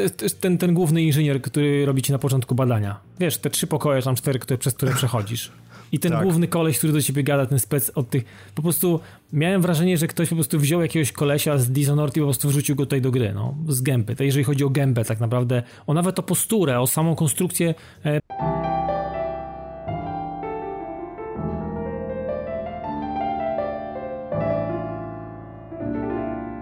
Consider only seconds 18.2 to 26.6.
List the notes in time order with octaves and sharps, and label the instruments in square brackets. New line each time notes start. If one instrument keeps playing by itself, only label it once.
[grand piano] G5
C2 C3 E3 A5
G5
D5
E5
G1 G2 E3 F5
G5
A4
G4
E4
F4
A4
E1 D2 C3 E3 A4
A#4
A#4
C5
C5
D5
E5
F5
D2 D3 A5
G5
G5
F5
E5
D5
C5
A1 G2 E3 D5
E5
D5
F4
E4
C2 A#2 D4
A4
G4
F4
E4